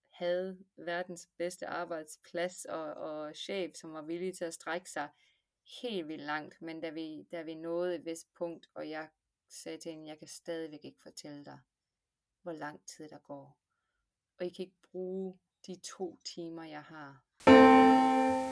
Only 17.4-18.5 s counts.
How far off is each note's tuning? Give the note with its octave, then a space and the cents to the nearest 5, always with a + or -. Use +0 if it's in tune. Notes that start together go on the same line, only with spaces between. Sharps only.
C4 +0 A4 +30